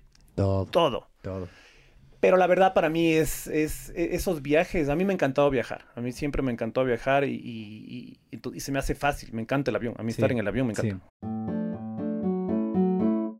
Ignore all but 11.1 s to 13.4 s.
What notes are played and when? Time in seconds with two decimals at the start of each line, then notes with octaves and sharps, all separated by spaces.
11.22 A2
11.47 F3 A3 D4
11.73 A2
11.98 F3 A3 D4
12.23 F#3
12.48 A3 C#4 E4
12.74 F#3
12.99 A3 C#4 E4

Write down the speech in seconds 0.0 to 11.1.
todo. Todo. todo. Pero la verdad para mí es, es, e, esos viajes, a mí me ha encantado viajar, a mí siempre me encantó viajar y, y, se me hace fácil, me encanta el avión, a mí estar en el avión me encanta.